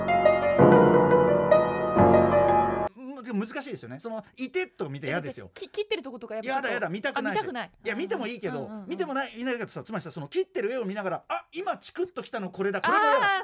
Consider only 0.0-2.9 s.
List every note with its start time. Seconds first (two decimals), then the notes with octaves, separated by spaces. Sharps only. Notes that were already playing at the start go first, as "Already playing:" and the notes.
Already playing: F#1 F#2 D#5
0.08 F5
0.25 D#5
0.42 D5
0.59 F#1 F#2 D3 F3 G#3 B4
0.72 B4
0.76 A#4
0.94 B4
1.11 B4
1.27 D5
1.51 D#5
1.96 F#1 F#2 F3 A#3 D5
2.14 D#5
2.32 D5
2.48 G#5